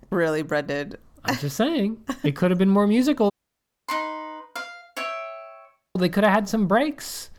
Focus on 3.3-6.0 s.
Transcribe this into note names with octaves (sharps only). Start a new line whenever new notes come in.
D#4 B4 C6
F5
C#5 E5 G5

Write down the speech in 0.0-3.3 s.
Really, Brendan? I'm just saying. it could have been more musical.